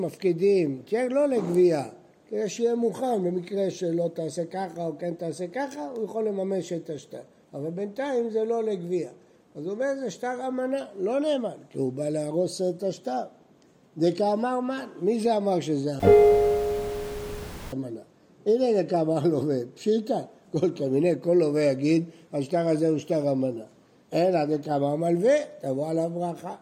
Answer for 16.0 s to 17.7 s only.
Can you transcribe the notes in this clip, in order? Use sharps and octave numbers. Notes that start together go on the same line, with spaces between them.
G#4 A#4 C5 D5 F5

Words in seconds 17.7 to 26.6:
אמנה? הנה דקאמר לווה, פשיטה. כל קמיני, כל לווה יגיד, השטר הזה הוא שטר אמנה. אלא דקאמר מלווה, תבוא עליו ברכה.